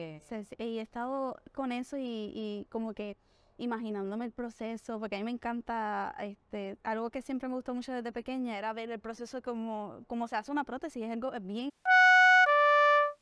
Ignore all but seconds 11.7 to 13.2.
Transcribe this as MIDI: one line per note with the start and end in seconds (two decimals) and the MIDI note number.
11.88 12.44 78
12.47 13.09 74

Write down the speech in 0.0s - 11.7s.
de- Y he estado con eso y, y como que imaginándome el proceso, porque a mí me encanta, este, algo que siempre me gustó mucho desde pequeña era ver el proceso como, como se hace una prótesis, es algo bien